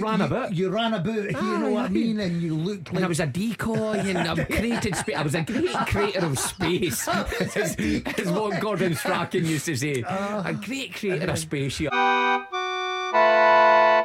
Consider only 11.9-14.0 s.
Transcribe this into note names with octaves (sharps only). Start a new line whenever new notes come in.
B3 G4 F#5 G5 D#6
F#4 D6
A3 F4 B4 F#5 A5 B5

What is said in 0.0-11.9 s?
I ran you, about. You ran about, you know what I mean? And you looked And like. I was a decoy and I created space. I was a great creator of space. as, as what Gordon Strachan used to say. Uh, a great creator of space here.